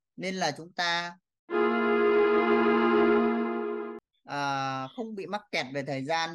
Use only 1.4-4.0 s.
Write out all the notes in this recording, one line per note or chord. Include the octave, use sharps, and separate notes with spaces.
A#3 E4 F4 G#4